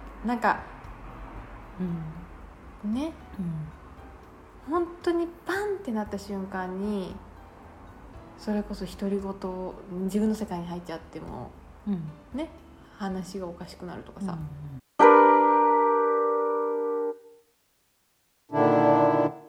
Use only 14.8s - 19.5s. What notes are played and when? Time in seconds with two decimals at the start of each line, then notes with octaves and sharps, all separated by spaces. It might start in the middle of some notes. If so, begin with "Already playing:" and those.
14.99 D4 G4 A#4 B4
18.51 A#2 D3 D#3 D4 E4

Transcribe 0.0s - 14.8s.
なんかうん。ね。うん本当にパンってなった瞬間にそれこそ独り言を自分の世界に入っちゃってもうん。ね話がおかしくなるとかうんさ、